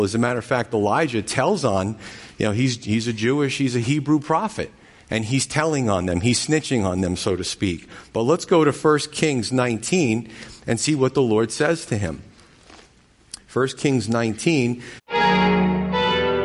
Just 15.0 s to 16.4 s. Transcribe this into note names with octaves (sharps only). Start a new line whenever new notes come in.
D#2 D#3 F#3 A3 G#4 A#4
E2 B2 G3 B3 A4 B4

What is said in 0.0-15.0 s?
As a matter of fact, Elijah tells on, you know, he's, he's a Jewish, he's a Hebrew prophet and he's telling on them. He's snitching on them, so to speak. But let's go to 1 Kings 19 and see what the Lord says to him. 1 Kings 19,